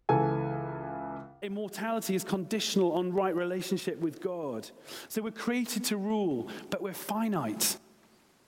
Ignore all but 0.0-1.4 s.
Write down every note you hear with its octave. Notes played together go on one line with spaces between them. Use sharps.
C#2 E3 A4 G#5